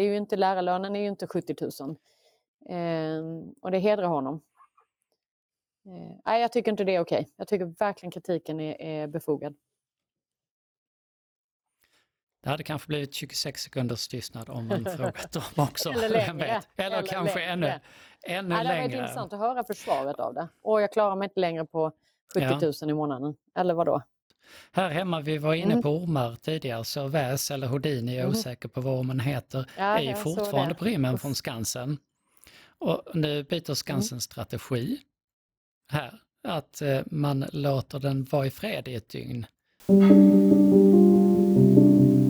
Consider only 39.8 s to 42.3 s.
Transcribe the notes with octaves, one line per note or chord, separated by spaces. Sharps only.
G3
D4
G3
D4
G3
F4
F4
G3
C3
D4
C3